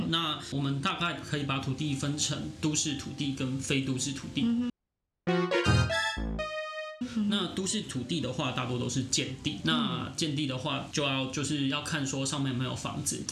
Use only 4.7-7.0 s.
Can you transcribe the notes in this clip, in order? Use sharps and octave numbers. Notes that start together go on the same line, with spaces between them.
F3 F#4
F4 A#4 B4 C#5
E2 G#2 B2 D#6 F6 G6
E5 A5 G#6 A6
A1
D#5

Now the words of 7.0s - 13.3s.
那都市土地的话，大多都是建地。那建地的话，就要就是要看说上面有没有房子。